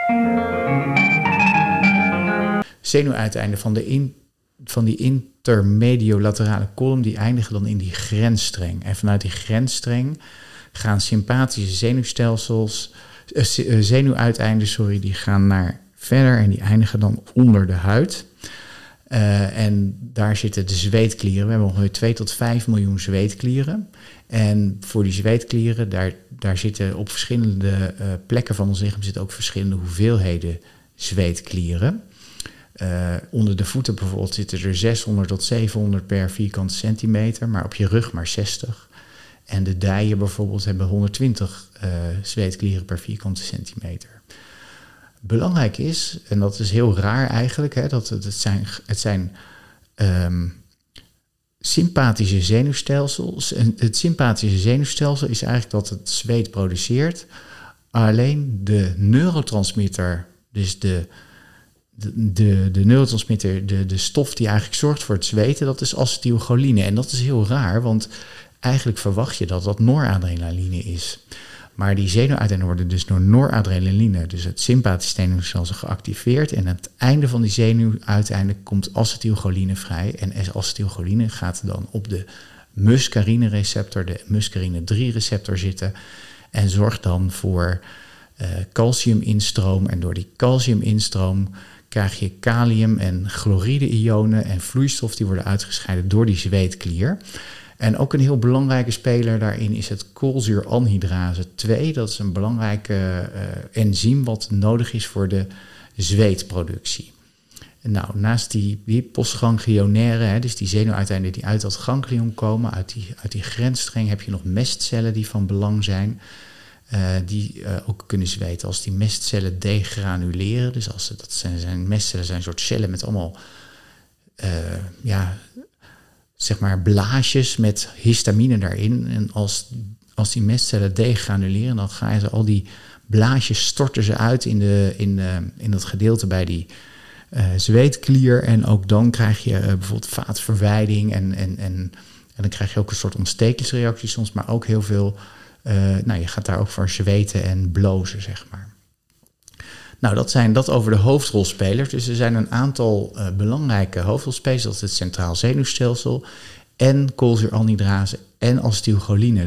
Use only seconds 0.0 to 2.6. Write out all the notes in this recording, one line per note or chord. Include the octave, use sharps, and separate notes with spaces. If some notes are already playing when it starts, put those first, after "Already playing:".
Already playing: F5
A#3
F2
A#3
F3
C#3
C#3
G3 G5
D#3
F#2 A#5
A5
G3 G#5
A5
D#3 G#5
F#2
G3 G5
F#2
F3
G#3
G#3